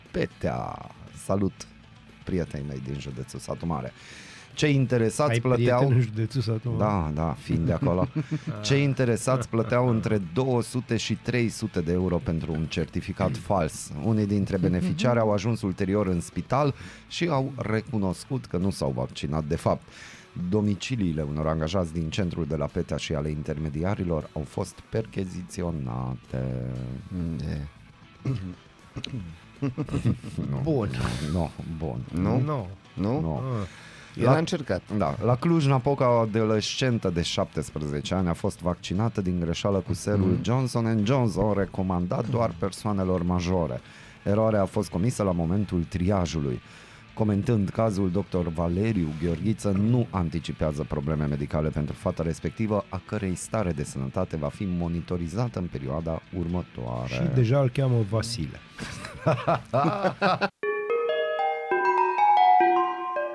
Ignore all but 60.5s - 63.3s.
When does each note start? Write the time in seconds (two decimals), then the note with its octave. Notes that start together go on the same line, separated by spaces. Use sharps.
60.63 G#4
60.90 A#4
61.09 D#5
61.39 G5
61.71 F#4
61.85 B5
61.98 A#5
62.18 G#5
62.37 F#5
62.60 F4
62.76 C6
63.16 D5